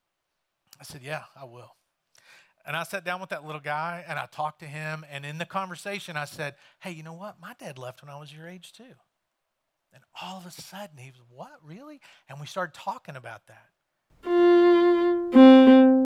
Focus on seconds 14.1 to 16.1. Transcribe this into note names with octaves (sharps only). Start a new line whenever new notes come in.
F4
C4